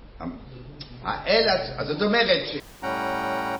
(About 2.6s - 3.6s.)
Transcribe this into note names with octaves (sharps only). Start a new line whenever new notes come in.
A2 G3 C#4 F#5 G5 A#5